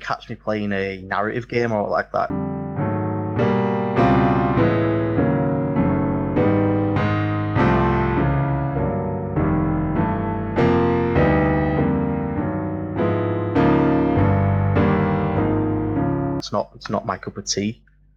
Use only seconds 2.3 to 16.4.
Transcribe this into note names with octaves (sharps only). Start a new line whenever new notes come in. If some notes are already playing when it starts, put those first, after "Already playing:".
Already playing: F2 D3 G3
G#2 D#3 F#3 A3
B2 G3 A#3
C#2 B2 G3 C4 F4
A2 E3 G#3 B3 E4
D#2 C#3 F#3 A#3
F#1 F#2 D#3 F#3 A3
G#2 D#3 G3 B3 D#4
G#2 D#3 G#3
C2 C3 F3 A3 C4
C#2 C#3 E3
G2 D3 F#3 A#3
F1 D#2 D#3 G3
G2 E3 A3
F2 C3 F3 A#3
D2 D3 G3 B3 D#4
F2 D3 G3 A#3
G2 D#3 F#3
G#2 F3 G#3 B3 E4
C#2 C#3 F3 A#3 D#4
G1 G2 D3
D#2 D3 G3 A#3
G#1 G#2 F3 A#3 D#4
C#2 C#3 F3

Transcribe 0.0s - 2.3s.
catch me playing a narrative game or like that.